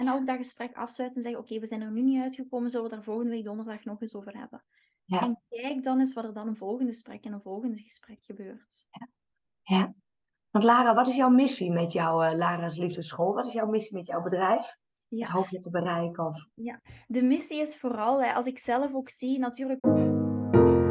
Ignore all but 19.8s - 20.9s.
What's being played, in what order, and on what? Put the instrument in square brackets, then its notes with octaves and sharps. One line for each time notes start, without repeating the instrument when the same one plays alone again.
[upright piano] G#2 D#3 G#3 B3 C5
F2 C3 F3 A3 A#4